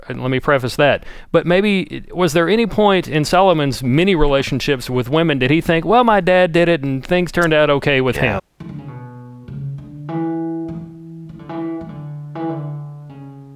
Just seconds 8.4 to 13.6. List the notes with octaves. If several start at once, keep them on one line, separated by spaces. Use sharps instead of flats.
E3
D3
C#3
B2
C#3
D3
E3
E3
E3
D3
E3
E3
D3
E3
D3
C#3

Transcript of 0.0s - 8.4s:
And let me preface that. But maybe was there any point in Solomon's many relationships with women did he think, well, my dad did it and things turned out okay with Yeah.